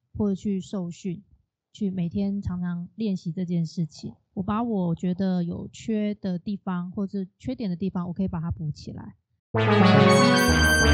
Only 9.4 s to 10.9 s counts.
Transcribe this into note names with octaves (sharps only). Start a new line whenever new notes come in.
A2
G#3
F#3
C#3
C#6
B3
G6
D#2
G6
D2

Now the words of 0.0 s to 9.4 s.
或者去受训，去每天常常练习这件事情。我把我觉得有缺的地方，或者缺点的地方，我可以把它补起来。